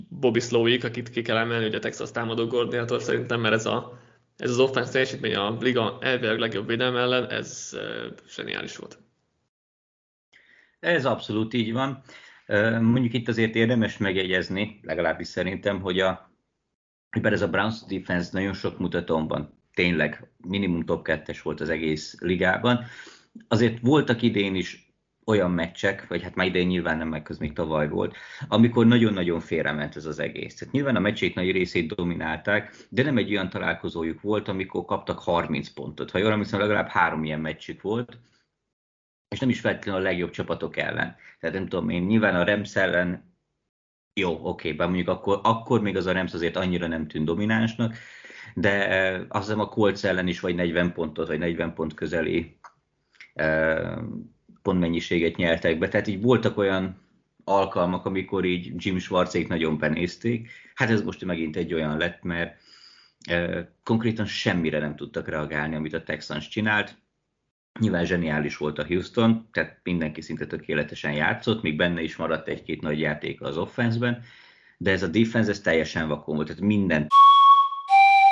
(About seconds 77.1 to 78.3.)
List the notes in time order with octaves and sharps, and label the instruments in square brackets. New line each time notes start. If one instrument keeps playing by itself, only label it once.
[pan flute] C#6
G5